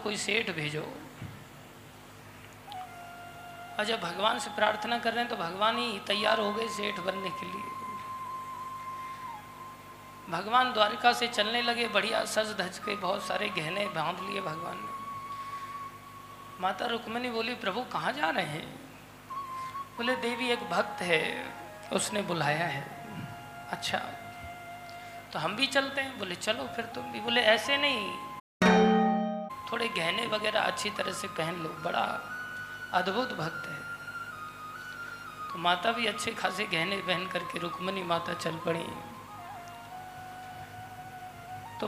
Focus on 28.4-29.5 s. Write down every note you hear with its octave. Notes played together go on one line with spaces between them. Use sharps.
F#3 A3 D#5 G5